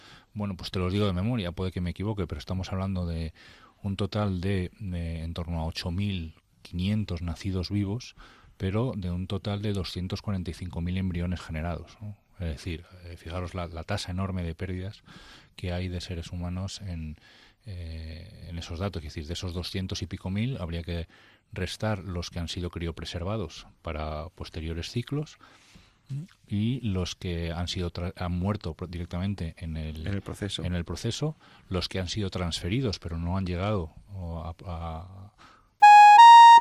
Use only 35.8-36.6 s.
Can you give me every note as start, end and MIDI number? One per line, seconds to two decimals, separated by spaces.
35.83 36.16 80
36.18 36.57 82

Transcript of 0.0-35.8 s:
bueno, pues te los digo de memoria, puede que me equivoque, pero estamos hablando de un total de, en torno a 8.500 nacidos vivos, pero de un total de 245.000 embriones generados. Es decir, eh, fijaros la, tasa enorme de pérdidas que hay de seres humanos en, eh, en esos datos. Es decir, de esos 200 y pico mil habría que restar los que han sido criopreservados para posteriores ciclos y los que han sido han muerto directamente en el, en el proceso en el proceso los que han sido transferidos pero no han llegado a a